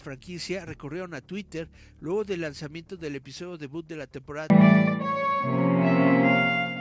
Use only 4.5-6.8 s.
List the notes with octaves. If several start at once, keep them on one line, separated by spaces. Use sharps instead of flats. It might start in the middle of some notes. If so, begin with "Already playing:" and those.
Already playing: A2 E3 G3
D5
C#5
C3 F3 A#3 C#4
E5
F5